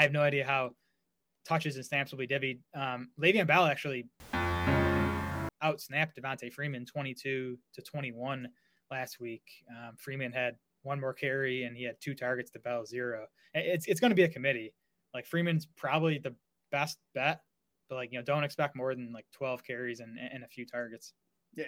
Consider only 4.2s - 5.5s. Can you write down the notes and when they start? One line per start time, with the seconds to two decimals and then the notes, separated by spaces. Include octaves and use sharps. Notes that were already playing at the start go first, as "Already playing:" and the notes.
4.33 F2
4.67 C#3 F3 G#3 C#4
5.00 C#3
5.34 E4